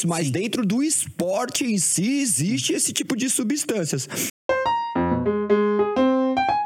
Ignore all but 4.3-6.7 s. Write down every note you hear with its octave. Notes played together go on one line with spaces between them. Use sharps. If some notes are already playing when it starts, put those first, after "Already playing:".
C5
A#5
F2
B2
G#3
G#3
G#4
C4
G5
G#5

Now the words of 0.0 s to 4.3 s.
mas Sim. dentro do esporte em si existe esse tipo de substâncias.